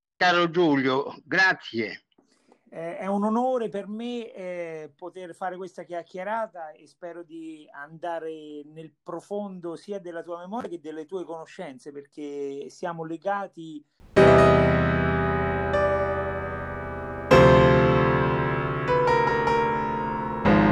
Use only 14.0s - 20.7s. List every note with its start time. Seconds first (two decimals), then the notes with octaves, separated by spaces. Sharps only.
14.16 E2 C3 E3 G3 D#5
14.27 E5
14.38 D#5
15.73 D5
17.31 D2 C3 F3 C5
18.88 B4
19.07 A#4
19.27 A#4
19.47 A#4
20.45 G#1 G#2 F3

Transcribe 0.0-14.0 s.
caro Giulio, grazie. Eh, è un onore per me eh, poter fare questa chiacchierata e spero di andare nel profondo sia della tua memoria che delle tue conoscenze perché siamo legati,